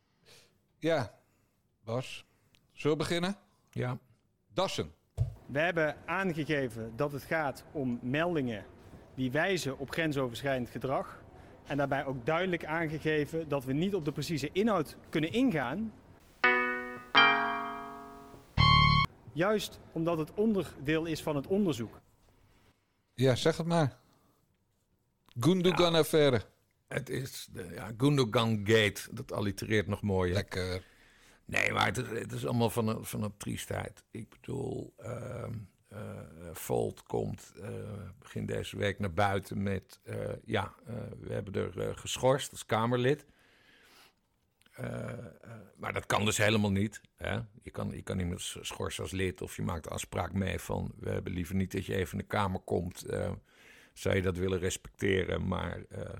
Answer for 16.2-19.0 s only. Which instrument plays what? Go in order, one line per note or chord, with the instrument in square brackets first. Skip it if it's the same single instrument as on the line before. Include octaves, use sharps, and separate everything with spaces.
[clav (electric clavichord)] B3 F#4
C#3 A#3 G5
[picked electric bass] D1 [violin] C6 C#6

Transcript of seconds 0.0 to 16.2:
Ja, Bas. Zullen we beginnen? Ja. Dassen. We hebben aangegeven dat het gaat om meldingen die wijzen op grensoverschrijdend gedrag. En daarbij ook duidelijk aangegeven dat we niet op de precieze inhoud kunnen ingaan.